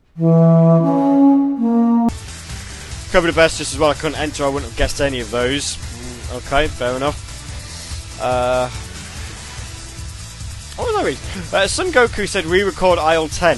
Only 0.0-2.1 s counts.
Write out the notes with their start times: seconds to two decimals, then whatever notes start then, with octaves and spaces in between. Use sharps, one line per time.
0.17 E3
0.82 C#4
1.58 A#3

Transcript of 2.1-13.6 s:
Cobra the Best just as well. I couldn't enter. I wouldn't have guessed any of those. Mm, Okay, fair enough. Uh, what was I reading? Uh, Sun Goku said re-record aisle 10.